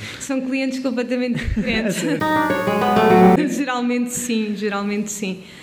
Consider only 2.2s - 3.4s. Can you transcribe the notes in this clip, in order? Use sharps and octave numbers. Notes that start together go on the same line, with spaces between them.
D#4
D4
C#5
G#3
B3
A3
F#3
G3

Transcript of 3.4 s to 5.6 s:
geralmente sim, geralmente sim.